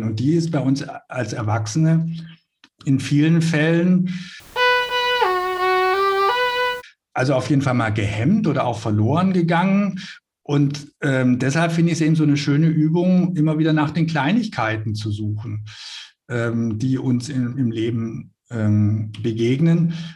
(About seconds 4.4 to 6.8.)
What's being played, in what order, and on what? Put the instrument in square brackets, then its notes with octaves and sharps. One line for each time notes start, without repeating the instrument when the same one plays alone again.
[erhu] B4
B4
F#4
F#4
G4
B4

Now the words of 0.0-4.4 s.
Und die ist bei uns als Erwachsene in vielen Fällen